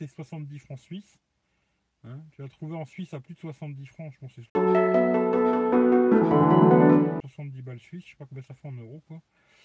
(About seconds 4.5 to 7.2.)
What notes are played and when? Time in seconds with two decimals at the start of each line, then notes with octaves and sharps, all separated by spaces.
4.55 F#3 A4
4.75 E5
4.94 B3 E5
5.14 A4
5.33 B3 A4
5.53 A4
5.72 B3 F#4
5.92 F#4
6.12 A3 E4
6.21 E3
6.31 D3 B5
6.41 E3
6.50 F#3 B5
6.61 A3
6.71 B3 F#5
6.80 D4
6.89 B4